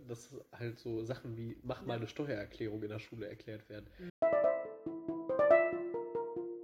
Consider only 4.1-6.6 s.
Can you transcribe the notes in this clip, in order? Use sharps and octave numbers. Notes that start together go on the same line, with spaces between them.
E4 E5
D5
C5 E5
A4
E4
E4
C5
D5
F4 E5
F4
A#4
A#4
F4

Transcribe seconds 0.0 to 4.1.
Dass halt so Sachen wie, mach mal eine Steuererklärung in der Schule erklärt werden.